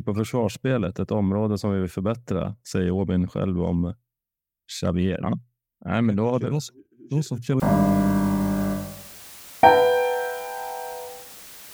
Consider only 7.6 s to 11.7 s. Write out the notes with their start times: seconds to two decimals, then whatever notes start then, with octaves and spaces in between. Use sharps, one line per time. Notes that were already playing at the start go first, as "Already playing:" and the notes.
7.62 G#1 G2
9.63 B4 E5 F#5 G5 A5 A#5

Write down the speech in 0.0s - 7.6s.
på försvarsspelet, ett område som vi vill förbättra, säger Åbin själv om Xavier. Ja. Nej, men då, då, då, så, då